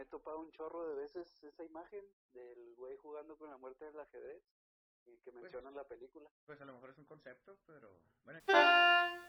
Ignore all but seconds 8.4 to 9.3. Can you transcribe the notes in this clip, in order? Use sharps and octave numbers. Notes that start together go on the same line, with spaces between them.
G4
D4 F4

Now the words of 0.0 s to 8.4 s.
he topado un chorro de veces esa imagen del güey jugando con la muerte del ajedrez. Y que mencionan la película. Pues a lo mejor es un concepto, pero bueno,